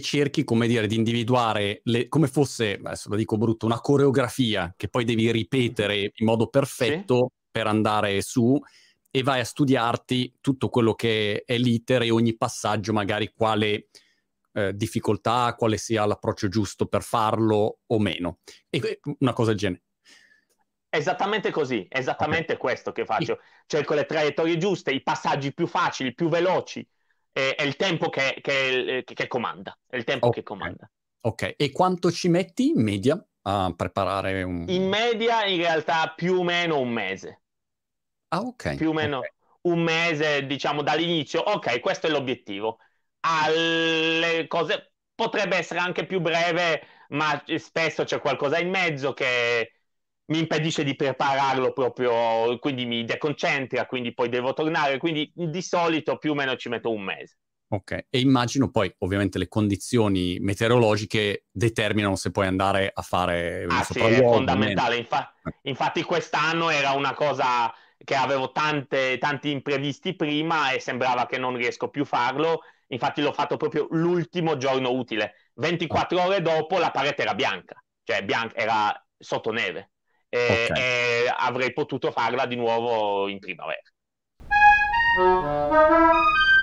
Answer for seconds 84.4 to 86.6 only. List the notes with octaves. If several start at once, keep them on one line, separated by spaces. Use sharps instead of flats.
G#5
A#5
F#3
D3
D#4
E4
D#6
G6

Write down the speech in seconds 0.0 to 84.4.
e cerchi come dire di individuare le, come fosse adesso lo dico brutto una coreografia che poi devi ripetere in modo perfetto sì. per andare su e vai a studiarti tutto quello che è l'iter e ogni passaggio magari quale eh, difficoltà, quale sia l'approccio giusto per farlo o meno. E una cosa del genere. Esattamente così, esattamente okay. questo che faccio. Cerco le traiettorie giuste, i passaggi più facili, più veloci. È, è il tempo che, che, che, comanda. È il tempo okay. che comanda. Ok, e quanto ci metti in media a preparare un... In media in realtà più o meno un mese. Ah, ok. Più o meno okay. un mese, diciamo, dall'inizio. Ok, questo è l'obiettivo. Alle cose potrebbe essere anche più breve, ma spesso c'è qualcosa in mezzo che mi impedisce di prepararlo proprio, quindi mi deconcentra, quindi poi devo tornare, quindi di solito più o meno ci metto un mese. Ok, e immagino poi ovviamente le condizioni meteorologiche determinano se puoi andare a fare un ah, sì, è fondamentale. Infa- infatti quest'anno era una cosa che avevo tante, tanti imprevisti prima e sembrava che non riesco più a farlo. Infatti l'ho fatto proprio l'ultimo giorno utile. 24 oh. ore dopo la parete era bianca, cioè bianca, era sotto neve e, okay. e avrei potuto farla di nuovo in primavera.